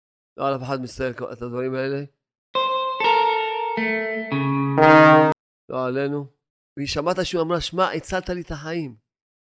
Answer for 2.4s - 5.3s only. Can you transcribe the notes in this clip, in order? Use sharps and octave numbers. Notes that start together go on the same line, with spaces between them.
C5
A4 A#4
A3
C#3
D#3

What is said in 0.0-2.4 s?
לא על אף אחד מישראל את הדברים האלה,